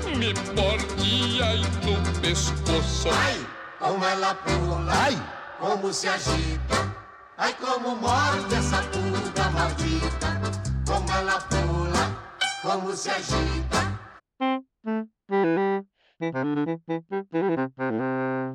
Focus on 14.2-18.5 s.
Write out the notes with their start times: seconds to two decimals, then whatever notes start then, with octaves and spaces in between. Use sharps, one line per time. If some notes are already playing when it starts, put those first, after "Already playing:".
14.41 C4
14.86 A3
15.32 G3
15.44 E3
15.57 G3
16.22 E3
16.34 C3
16.44 D3
16.56 D3
16.66 E3
16.89 E3
17.12 G3
17.34 E3
17.42 G3
17.49 E3
17.57 C3
17.80 C3
17.90 A2
18.00 C3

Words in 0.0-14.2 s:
me morde aí no pescoço. Ai, como ela pula, ai, como se agita. Ai, como morde essa pulga maldita. Como ela pula, como se agita.